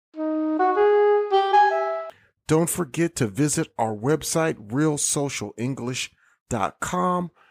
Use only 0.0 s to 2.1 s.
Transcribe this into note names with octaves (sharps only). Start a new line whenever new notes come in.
D#4
F#4
G#4
G4
G#5
E5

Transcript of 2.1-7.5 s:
Don't forget to visit our website, realsocialenglish.com,